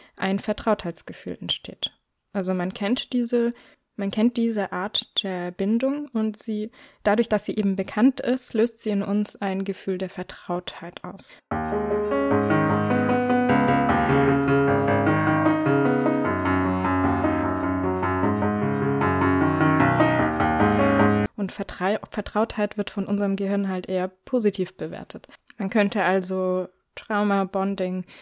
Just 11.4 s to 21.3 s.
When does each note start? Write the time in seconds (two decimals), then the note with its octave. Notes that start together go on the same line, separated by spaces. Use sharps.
11.51 D#2
11.72 G#3
11.90 G#3
12.11 C#4
12.31 G#2
12.50 D#3
12.69 G#2
12.90 B3
13.09 B3
13.29 B3
13.49 C#2
13.68 C#2
13.89 D#2
14.09 C#3
14.28 C#3
14.48 C#3
14.67 G#1
14.88 G#1
15.06 D#3
15.27 D#3
15.46 D#4
15.66 C#3
15.85 B3
16.06 D#4
16.25 F#2
16.45 F#2
16.65 F#3
16.84 F#2
17.04 D#2
17.24 D#4
17.43 F#2
17.63 F#2
17.83 F#3
18.03 F#2
18.23 G#2
18.42 G#2
18.62 C#3
18.82 C#3
19.01 F#2
19.21 F#2
19.41 D#3
19.60 D#3
19.80 B1
20.00 D#4
20.19 D#2
20.40 D#2
20.60 G#2
20.79 C#4
20.99 G#2